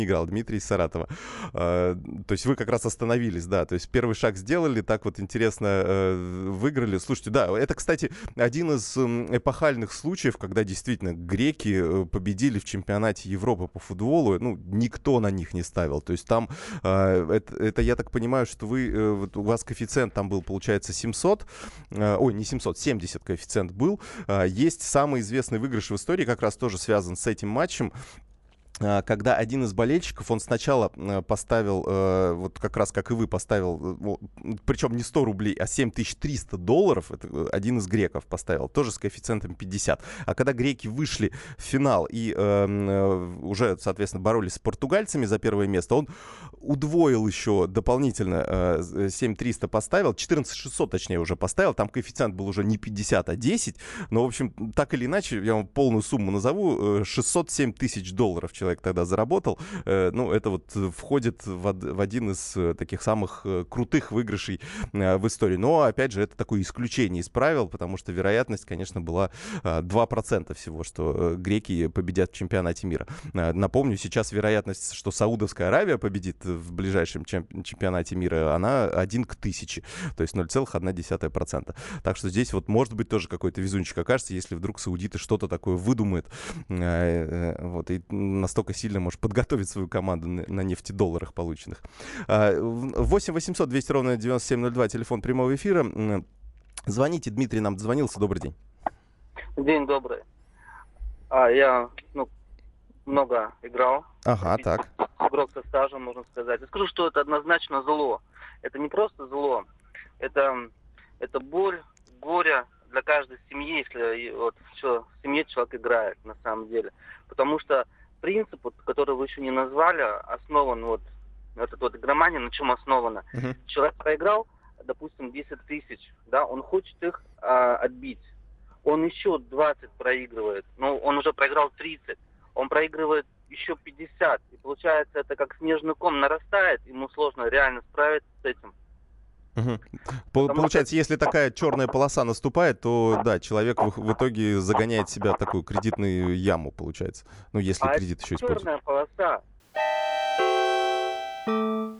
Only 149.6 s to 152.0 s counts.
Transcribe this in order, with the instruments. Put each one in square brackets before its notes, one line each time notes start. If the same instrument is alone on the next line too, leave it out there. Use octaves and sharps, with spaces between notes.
[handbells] D#5 A5 B6 [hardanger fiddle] E5 G5
[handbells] F#4 A4 C5
A3 A4 D6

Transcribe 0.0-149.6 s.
играл. Дмитрий Саратова. То есть вы как раз остановились, да, то есть первый шаг сделали, так вот интересно выиграли. Слушайте, да, это, кстати, один из эпохальных случаев, когда действительно греки э, победили в чемпионате Европы по футболу, ну, никто на них не ставил. То есть там, э, это, это я так понимаю, что вы, э, у вас коэффициент там был, получается, 700, ой, не 700, 70 коэффициент был. Есть самый известный выигрыш в истории, как раз тоже связан с этим матчем. А, когда один из болельщиков, он сначала э, поставил, э, вот как раз как и вы поставил, э, причем не 100 рублей, а 7300 долларов, это один из греков поставил, тоже с коэффициентом 50. А когда греки вышли в финал и уже, соответственно, боролись с португальцами за первое место, он удвоил еще дополнительно э, 7300 поставил, 14600 точнее уже поставил, там коэффициент был уже не 50, а 10, но, в общем, так или иначе, я вам полную сумму назову, 607 тысяч долларов человек человек тогда заработал. Э, ну, это вот входит в, один из таких самых крутых выигрышей в истории. Но, опять же, это такое исключение из правил, потому что вероятность, конечно, была 2% всего, что греки победят в чемпионате мира. Напомню, сейчас вероятность, что Саудовская Аравия победит в ближайшем чемпионате мира, она 1 к 1000, то есть 0,1%. Так что здесь вот может быть тоже какой-то везунчик окажется, если вдруг саудиты что-то такое выдумают, э, э, вот, и настолько сильно может подготовить свою команду на нефтедолларах полученных. 8 800 200 ровно 9702, телефон прямого эфира. Звоните, Дмитрий нам дозвонился, добрый день. День добрый. А, я, ну, много играл. Ага, так. Игрок со стажем, можно сказать. Я скажу, что это однозначно зло. Это не просто зло, это, это боль, горе для каждой семьи, если вот все, в семье человек играет на самом деле. Потому что принцип, вот, который вы еще не назвали, основан вот этот вот игромания, на чем основано. Uh-huh. Человек проиграл, допустим, 10 тысяч, да, он хочет их а, отбить. Он еще 20 проигрывает, но он уже проиграл 30 он проигрывает еще 50. И получается, это как снежный ком нарастает, ему сложно реально справиться с этим. Угу. Получается, что... если такая черная полоса наступает, то да, человек в, в итоге загоняет себя в такую кредитную яму, получается. Ну, если а кредит еще использует. Черная полоса,